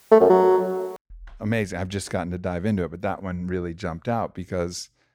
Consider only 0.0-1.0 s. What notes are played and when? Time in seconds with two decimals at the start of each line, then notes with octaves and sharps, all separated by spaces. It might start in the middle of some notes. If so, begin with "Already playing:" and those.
0.11 A3
0.20 F#2
0.29 F#3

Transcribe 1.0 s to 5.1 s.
amazing. I've just gotten to dive into it, but that one really jumped out because